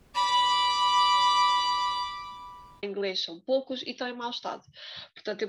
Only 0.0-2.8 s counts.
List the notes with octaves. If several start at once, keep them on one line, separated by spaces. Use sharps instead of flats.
B5 D6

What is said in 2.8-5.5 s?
em inglês são poucos e estão em mau estado. Portanto, eu